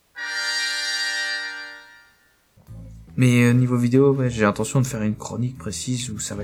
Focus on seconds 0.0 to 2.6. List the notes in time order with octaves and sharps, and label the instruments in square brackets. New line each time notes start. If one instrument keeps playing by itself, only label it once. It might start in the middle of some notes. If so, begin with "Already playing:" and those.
[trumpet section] D4 A#4 D5 G5 A#5